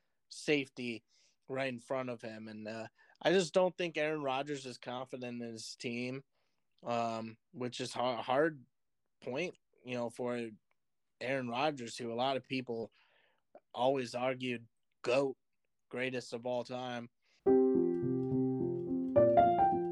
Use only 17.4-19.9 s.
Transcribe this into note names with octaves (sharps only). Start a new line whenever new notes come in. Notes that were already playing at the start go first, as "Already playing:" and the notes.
C4 G4
F3
C3
C3
F3
C4
A#2 D5
F5
F3
G5
F3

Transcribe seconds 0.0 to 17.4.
safety right in front of him. And uh, I just don't think Aaron Rodgers is confident in his team, um, which is a hard point, you know, for Aaron Rodgers, who a lot of people always argued goat, greatest of all time.